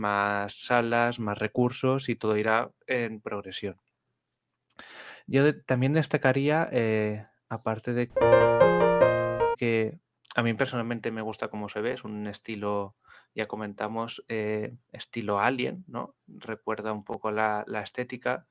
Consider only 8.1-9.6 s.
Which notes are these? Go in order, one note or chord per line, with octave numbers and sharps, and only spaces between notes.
C5
A#2 A#4 D5
C5
A#4 D5
F3 G#4 C5
A#4 D5
A#2 C5 D#5
A#4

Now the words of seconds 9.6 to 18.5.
que a mí personalmente me gusta cómo se ve, es un estilo, ya comentamos, eh, estilo alien, ¿no? Recuerda un poco la, la estética